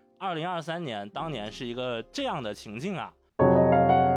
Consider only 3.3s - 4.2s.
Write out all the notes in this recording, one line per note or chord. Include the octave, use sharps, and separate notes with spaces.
F2 C3 F#3 C#5
D#5
F5
F#5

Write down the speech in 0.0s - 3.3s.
二零二三年当年是一个这样的情境啊。